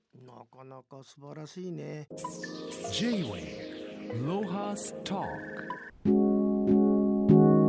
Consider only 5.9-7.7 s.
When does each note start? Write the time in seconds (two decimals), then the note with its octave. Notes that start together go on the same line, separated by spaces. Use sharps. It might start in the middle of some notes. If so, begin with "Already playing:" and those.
6.05 G#3 C#4 F#4
6.67 G#3 C#4 F#4
7.29 D#3 G#3 C#4 F#4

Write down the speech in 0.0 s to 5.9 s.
なかなか素晴らしいね。J-Way ロハスタ